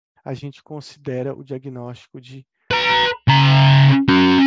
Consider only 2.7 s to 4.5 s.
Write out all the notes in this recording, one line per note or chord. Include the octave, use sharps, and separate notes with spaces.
B4 A#5
C#3 A#5
C#4 F#4